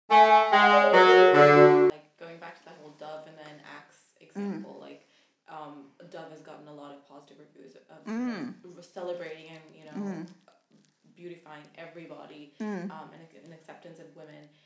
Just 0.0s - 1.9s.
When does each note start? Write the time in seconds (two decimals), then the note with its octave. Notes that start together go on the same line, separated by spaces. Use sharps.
0.11 A3 G#5
0.52 G#3 G5
0.62 F#5
0.72 D5
0.83 C#5
0.93 F#3 B4
1.07 A#4
1.21 G#4
1.34 D3
1.55 F#4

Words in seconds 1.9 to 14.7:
Like going back to that whole Dove and then Axe example, like um, Dove has gotten a lot of positive reviews of you know, celebrating and you know beautifying everybody um, and, and acceptance of women.